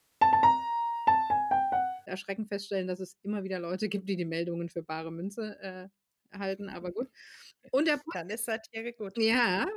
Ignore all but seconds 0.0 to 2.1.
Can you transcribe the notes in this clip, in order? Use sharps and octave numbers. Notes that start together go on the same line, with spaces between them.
A5
A5
A#5
A5
G#5
G5
F#5